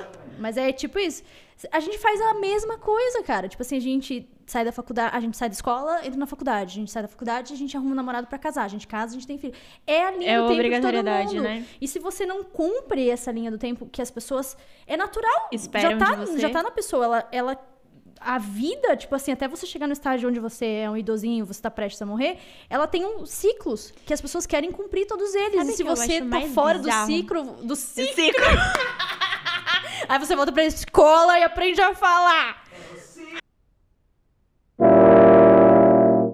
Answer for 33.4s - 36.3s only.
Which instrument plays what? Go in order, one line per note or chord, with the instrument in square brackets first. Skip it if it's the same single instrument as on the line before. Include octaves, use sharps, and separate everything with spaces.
[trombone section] A#2 G3 A#3 C#4 E4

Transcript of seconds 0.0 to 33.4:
Mas é tipo isso. A gente faz a mesma coisa, cara. Tipo assim, a gente sai da faculdade, a gente sai da escola, entra na faculdade. A gente sai da faculdade, a gente arruma um namorado pra casar. A gente casa, a gente tem filho. É a linha É do tempo de todo obrigatoriedade, mundo. né? E se você não cumpre essa linha do tempo que as pessoas. É natural. Esperam já tá, de você. Já tá na pessoa. Ela, ela. A vida, tipo assim, até você chegar no estágio onde você é um idosinho, você tá prestes a morrer, ela tem um ciclos que as pessoas querem cumprir todos eles. Sabe e se você tá fora bizarro? do ciclo. Do ciclo. Ciclo. Aí você volta pra escola e aprende a falar.